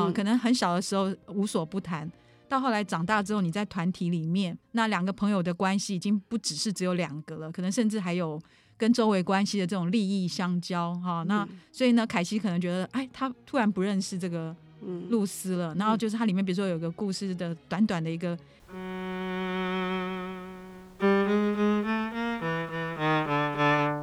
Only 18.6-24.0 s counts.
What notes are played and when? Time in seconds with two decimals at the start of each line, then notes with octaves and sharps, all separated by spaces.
18.72 F#3
21.00 G3
21.28 G#3
21.57 G#3
21.85 A3
22.14 A#3
22.42 E3
22.71 E3
22.99 D#3
23.28 D3
23.57 D3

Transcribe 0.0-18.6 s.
嗯、可能很小的时候无所不谈，到后来长大之后，你在团体里面，那两个朋友的关系已经不只是只有两个了，可能甚至还有跟周围关系的这种利益相交哈。那、嗯、所以呢，凯西可能觉得，哎，他突然不认识这个露丝了。嗯、然后就是它里面，比如说有个故事的短短的一个。